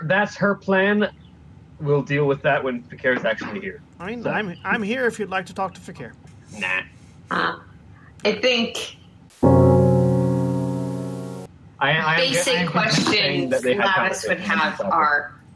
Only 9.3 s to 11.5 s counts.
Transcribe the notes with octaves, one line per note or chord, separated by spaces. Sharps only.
F#2 C3 F#3 C4 C#4